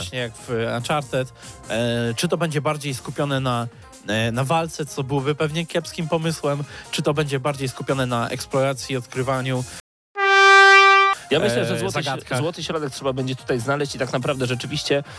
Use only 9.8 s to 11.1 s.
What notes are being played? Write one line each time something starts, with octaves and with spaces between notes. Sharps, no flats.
G4